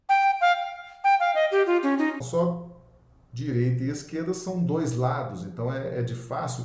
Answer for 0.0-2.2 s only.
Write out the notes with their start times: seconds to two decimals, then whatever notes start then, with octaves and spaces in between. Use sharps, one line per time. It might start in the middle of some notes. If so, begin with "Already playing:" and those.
0.09 G5
0.41 F5
1.04 G5
1.20 F5
1.35 D#5
1.52 G4
1.66 F4
1.83 C#4
1.99 D#4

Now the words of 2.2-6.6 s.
só direita e esquerda, são dois lados, então é, é de fácil